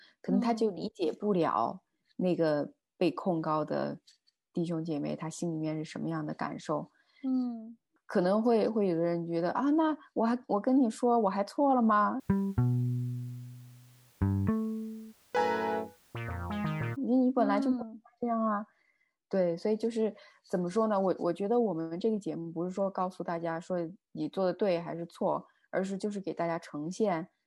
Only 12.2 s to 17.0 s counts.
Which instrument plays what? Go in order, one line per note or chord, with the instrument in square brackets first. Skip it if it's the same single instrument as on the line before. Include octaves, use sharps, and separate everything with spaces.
[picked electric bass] G3
B2
G2
A3
[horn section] F#2 A2 A3 [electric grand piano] B4 G#5 A#5
[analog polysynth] A#2
F2
G#3
D#3
A#2